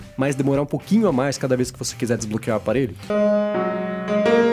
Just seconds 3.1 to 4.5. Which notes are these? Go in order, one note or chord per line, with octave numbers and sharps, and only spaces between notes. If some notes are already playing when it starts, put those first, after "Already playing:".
Already playing: G#3
F#3
G#3
A#3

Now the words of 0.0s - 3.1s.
mas demorar um pouquinho a mais cada vez que você quiser desbloquear o aparelho?